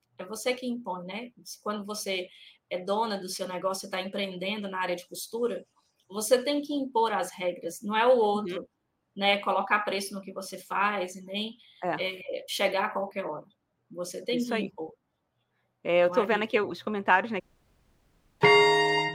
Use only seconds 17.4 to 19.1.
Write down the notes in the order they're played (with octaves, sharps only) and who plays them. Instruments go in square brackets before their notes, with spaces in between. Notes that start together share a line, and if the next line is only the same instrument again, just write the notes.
[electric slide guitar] D#3 F5 [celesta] G#4 [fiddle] A#5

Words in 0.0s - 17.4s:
é você que impõe, né? Quando você é dona do seu negócio, está empreendendo na área de costura, você tem que impor as regras, não é o outro, uhum. né? Colocar preço no que você faz e nem é. É, chegar a qualquer hora. Você tem Isso que impor. É, eu estou vendo aqui os comentários, né?